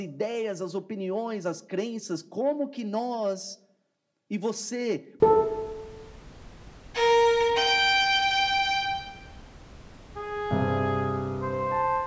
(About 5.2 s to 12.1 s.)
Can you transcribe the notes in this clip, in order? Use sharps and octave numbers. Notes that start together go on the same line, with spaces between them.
A4
A#4
G5
G#4
G2 C3
C5
A5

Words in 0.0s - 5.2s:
ideias, as opiniões, as crenças, como que nós e você,